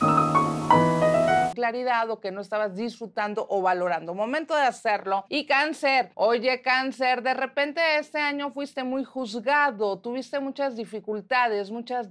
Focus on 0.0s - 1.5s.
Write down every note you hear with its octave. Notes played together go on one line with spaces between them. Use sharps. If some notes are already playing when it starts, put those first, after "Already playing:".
D#3 A#3 C#4 D#6
E6
D#6
C#6
E3 B3 D#4 B5
D#5
E5
F#5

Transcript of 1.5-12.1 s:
claridad o que no estabas disfrutando o valorando. Momento de hacerlo. Y cáncer, oye cáncer, de repente este año fuiste muy juzgado, tuviste muchas dificultades, muchas